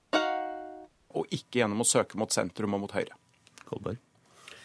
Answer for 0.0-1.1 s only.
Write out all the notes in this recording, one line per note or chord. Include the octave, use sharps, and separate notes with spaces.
D#4 F#4 F5 F#5